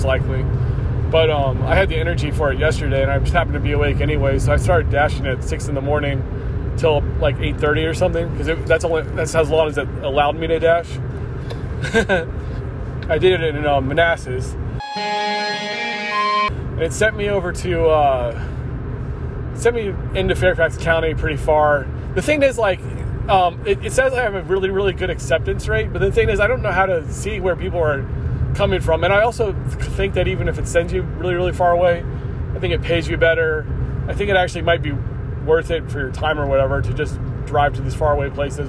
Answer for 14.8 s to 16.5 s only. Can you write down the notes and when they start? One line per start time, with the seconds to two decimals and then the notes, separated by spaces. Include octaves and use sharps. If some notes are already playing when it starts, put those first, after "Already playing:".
Already playing: G#5
14.97 G#3
15.54 G#3
15.73 A#3
15.93 G#3
16.11 C6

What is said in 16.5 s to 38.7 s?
and it sent me over to uh, sent me into Fairfax County pretty far. The thing is, like, um, it, it, says I have a really really good acceptance rate, but the thing is, I don't know how to see where people are coming from, and I also think that even if it sends you really really far away, I think it pays you better. I think it actually might be worth it for your time or whatever to just drive to these far away places.